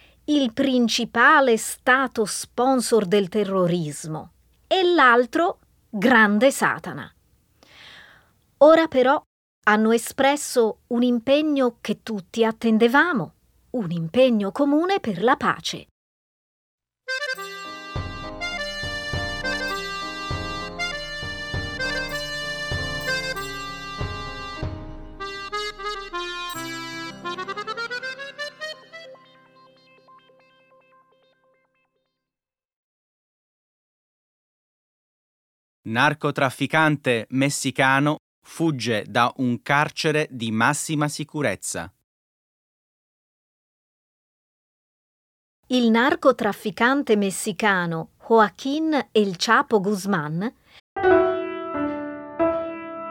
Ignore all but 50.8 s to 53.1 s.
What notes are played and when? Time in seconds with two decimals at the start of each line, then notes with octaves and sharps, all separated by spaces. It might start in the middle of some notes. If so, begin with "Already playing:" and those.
50.96 G4
51.03 F#4
51.10 E4
51.74 D4
52.39 E4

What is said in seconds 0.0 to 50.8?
il principale stato sponsor del terrorismo e l'altro grande Satana. Ora però hanno espresso un impegno che tutti attendevamo, un impegno comune per la pace. Narcotrafficante messicano fugge da un carcere di massima sicurezza. Il narcotrafficante messicano Joaquín El Chapo Guzmán